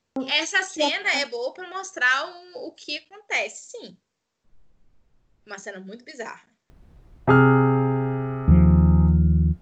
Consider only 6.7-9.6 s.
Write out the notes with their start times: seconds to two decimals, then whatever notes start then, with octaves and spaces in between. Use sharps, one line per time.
7.27 C3 G#4 F6
8.48 D#2 F3